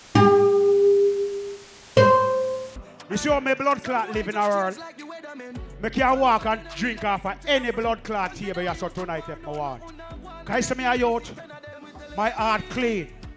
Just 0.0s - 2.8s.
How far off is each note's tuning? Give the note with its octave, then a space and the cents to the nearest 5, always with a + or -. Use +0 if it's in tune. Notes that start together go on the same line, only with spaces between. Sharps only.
G4 +40
C5 -10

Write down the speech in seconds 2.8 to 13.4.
You see how my blood clot live in our world? Me can walk and drink off of any blood clot table you saw tonight if I want. Can you see me a youth? My heart clean.